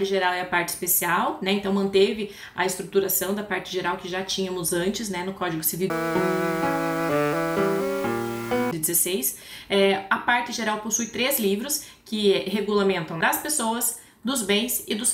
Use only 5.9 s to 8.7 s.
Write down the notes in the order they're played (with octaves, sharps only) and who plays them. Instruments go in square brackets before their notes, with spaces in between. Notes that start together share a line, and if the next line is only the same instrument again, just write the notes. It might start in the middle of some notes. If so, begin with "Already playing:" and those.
Already playing: [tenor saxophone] E3 [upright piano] A#3
[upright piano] F#3
C#4
[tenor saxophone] D3 [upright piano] D4
[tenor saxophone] E3
[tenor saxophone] E3 [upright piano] G3
[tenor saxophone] C#4
[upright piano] A#2
B3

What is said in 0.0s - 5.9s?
geral e a parte especial, né? Então manteve a estruturação da parte geral que já tínhamos antes, né, no Código Civil